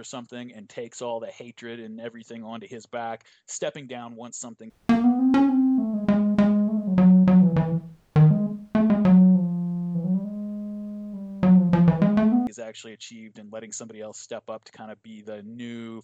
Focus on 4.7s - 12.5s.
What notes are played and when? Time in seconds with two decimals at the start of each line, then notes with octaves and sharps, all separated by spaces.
4.89 A#3
5.04 B3
5.19 C4
5.34 C#4
5.49 C4
5.78 A3
5.93 G#3
6.08 G#3
6.38 G#3
6.68 A3
6.77 G#3
6.87 F#3
6.98 F#3
7.28 F#3
7.42 E3
7.56 E3
8.16 D#3
8.31 G#3
8.75 A3
8.90 G#3
9.05 F#3
9.35 F3
9.95 E3
10.04 F#3
10.14 G3
10.24 G#3
11.13 G3
11.43 F#3
11.58 F3
11.73 F3
11.88 E3
12.02 G#3
12.17 A3
12.32 B3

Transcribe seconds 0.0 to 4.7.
something and takes all the hatred and everything onto his back, stepping down once something